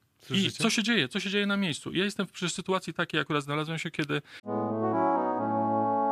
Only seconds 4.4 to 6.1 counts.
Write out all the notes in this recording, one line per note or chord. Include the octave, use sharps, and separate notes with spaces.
A2 G#3 B3
A3
F#4
F#3 C#4 E4
B3 D#4
A2 A3 C#4